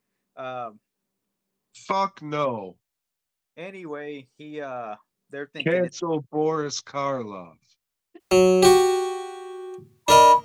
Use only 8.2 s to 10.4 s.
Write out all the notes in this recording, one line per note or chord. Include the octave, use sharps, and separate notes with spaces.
F#3
F#4 G4
D4 A#4 D#5 B5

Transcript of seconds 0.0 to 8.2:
Um, Fuck no. anyway, he uh, they're thinking, Cancel Boris Karloff.